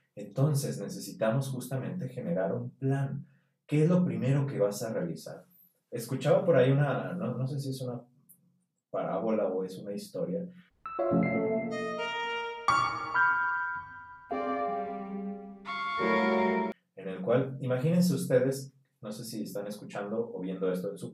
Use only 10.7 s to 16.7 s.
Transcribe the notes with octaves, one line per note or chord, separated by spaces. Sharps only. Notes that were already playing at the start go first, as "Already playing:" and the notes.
E6
F4 C#5 E5 F5
C3 F3 A3 C#4
E5 C7
A#3 A4
D#5
A#4
C#6 F6
B5 F6 G6
C4 G#4 D5 F5
G3
F5 C#6
F#3 G3 A3 E4 A#4